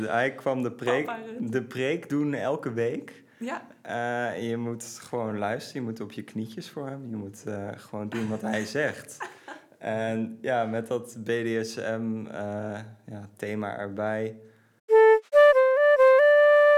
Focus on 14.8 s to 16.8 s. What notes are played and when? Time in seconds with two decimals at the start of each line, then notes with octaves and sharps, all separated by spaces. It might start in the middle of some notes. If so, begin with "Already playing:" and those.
14.90 A4
15.34 D5
15.54 C5
15.77 D5
15.98 C5
16.19 D5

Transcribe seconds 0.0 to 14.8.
Hij kwam de preek, de preek doen elke week. Ja, Eh, je moet gewoon luisteren, je moet op je knietjes voor hem, je moet eh, gewoon doen wat hij zegt. En ja, met dat BDSM-thema erbij,